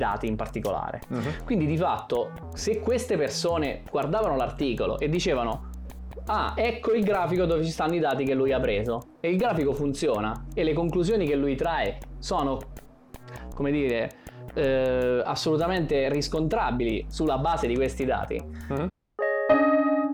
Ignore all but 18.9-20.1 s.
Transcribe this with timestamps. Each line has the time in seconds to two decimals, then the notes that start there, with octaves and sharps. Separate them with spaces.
19.19 G#4 C#5 D#5
19.49 C#4 D4 D#5